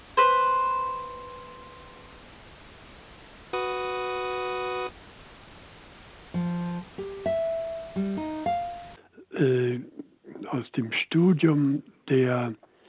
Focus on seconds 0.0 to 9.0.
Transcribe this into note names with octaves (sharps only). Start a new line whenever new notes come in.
B4 C5
F#4 B4 D#6
F3
G4
E5
G3
D#4
F5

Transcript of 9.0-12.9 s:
äh, aus dem Studium der